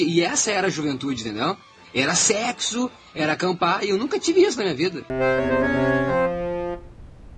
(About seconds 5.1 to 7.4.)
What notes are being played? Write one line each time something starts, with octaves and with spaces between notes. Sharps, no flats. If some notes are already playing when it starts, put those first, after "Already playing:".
Already playing: C3
C4 C5
E2 C#5
C5
C#4 C#5
C3
F3 C4 C5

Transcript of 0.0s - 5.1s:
E essa era a juventude, entendeu? Era sexo, era acampar, e eu nunca tive isso na minha vida.